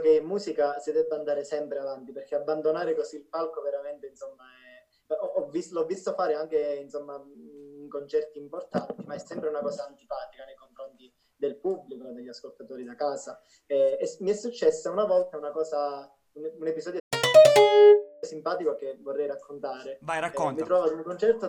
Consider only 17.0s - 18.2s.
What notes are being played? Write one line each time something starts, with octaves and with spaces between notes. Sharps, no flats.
A#4
B4
D#5
D5
G#4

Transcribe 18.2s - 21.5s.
simpatico che vorrei raccontare. Vai, racconta. Eh, mi trovo ad un concerto,